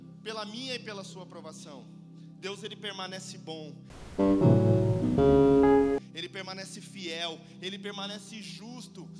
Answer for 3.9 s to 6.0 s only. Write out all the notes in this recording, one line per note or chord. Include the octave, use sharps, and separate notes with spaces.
G2
A2 C3 E3 F#3
B1
D2 C#3
G#4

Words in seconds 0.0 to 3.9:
pela minha e pela sua aprovação. Deus ele permanece bom,